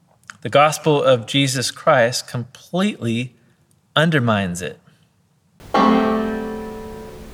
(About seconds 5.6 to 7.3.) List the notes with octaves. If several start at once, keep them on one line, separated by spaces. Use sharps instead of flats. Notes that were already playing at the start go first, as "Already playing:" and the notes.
F#3 G3 A3 C4 G4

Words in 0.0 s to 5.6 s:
the gospel of Jesus Christ completely undermines it.